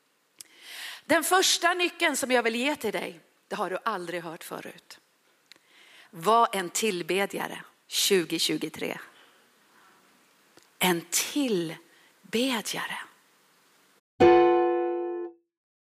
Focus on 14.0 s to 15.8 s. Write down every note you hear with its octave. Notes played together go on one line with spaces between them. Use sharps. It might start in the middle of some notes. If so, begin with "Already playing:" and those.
F4 A4 B4 F#5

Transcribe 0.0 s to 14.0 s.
Den första nyckeln som jag vill ge till dig, det har du aldrig hört förut. Var en tillbedjare 2023. En tillbedjare.